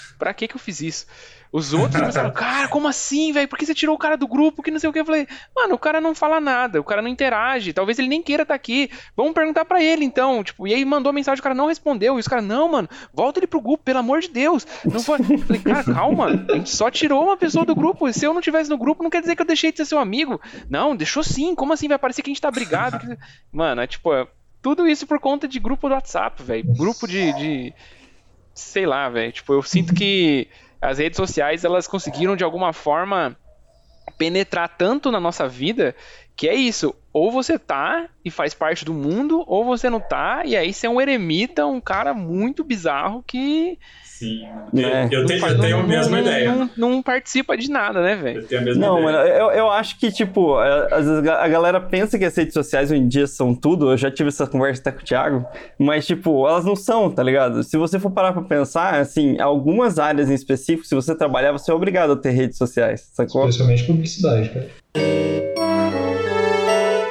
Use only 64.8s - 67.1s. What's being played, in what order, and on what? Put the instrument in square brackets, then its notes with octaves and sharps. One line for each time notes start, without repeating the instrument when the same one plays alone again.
[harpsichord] G2 D#3 [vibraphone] G4 C#5
[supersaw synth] G2 E5 [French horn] E4 [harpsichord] C#6
[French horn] C#4 [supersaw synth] A4 [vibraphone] A#4
[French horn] G3 [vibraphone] G#4
[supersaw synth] B4 [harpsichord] E5 A#5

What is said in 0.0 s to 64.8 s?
Pra que que eu fiz isso? Os outros começaram, cara, como assim, velho? Por que você tirou o cara do grupo? Que não sei o que. Eu falei, mano, o cara não fala nada, o cara não interage, talvez ele nem queira estar aqui. Vamos perguntar pra ele, então. Tipo, e aí mandou mensagem, o cara não respondeu. E os caras, não, mano, volta ele pro grupo, pelo amor de Deus. Não foi. Eu falei, cara, calma, a gente só tirou uma pessoa do grupo. E se eu não tivesse no grupo, não quer dizer que eu deixei de ser seu amigo. Não, deixou sim. Como assim? Vai parecer que a gente tá brigado. Mano, é tipo, é tudo isso por conta de grupo do WhatsApp, velho. Grupo de, de. Sei lá, velho. Tipo, eu sinto que as redes sociais elas conseguiram de alguma forma penetrar tanto na nossa vida que é isso. Ou você tá e faz parte do mundo, ou você não tá, e aí você é um eremita, um cara muito bizarro que Sim. É. Eu, não tenho, faz- eu tenho a não- mesma não- ideia. Não, não participa de nada, né, velho? Eu tenho a mesma Não, ideia. mano, eu, eu acho que, tipo, é, às vezes a galera pensa que as redes sociais hoje em dia são tudo. Eu já tive essa conversa até com o Thiago, mas, tipo, elas não são, tá ligado? Se você for parar pra pensar, assim, algumas áreas em específico, se você trabalhar, você é obrigado a ter redes sociais, sacou? especialmente publicidade, cara.